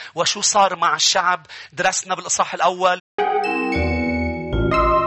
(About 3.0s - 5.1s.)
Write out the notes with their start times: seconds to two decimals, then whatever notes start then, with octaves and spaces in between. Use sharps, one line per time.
3.18 G3 G#4 F#5 G5
3.44 C4 E4 A#4 E7
3.72 E2 F#4 D5 G#5 C#7
4.53 A1 F4
4.71 D#5 C6 E6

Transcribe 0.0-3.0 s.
وشو صار مع الشعب. درسنا بالإصحاح الأول